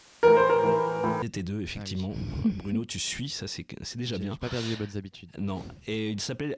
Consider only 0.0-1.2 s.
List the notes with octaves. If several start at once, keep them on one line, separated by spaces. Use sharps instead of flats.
A2 E3 A#4
C5
A#4
A2 E3
A2 E3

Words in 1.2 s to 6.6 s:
étaient deux, effectivement. Bruno, tu suis, ça c'est déjà bien. j'ai pas perdu les bonnes habitudes. Non, et ils s'appellent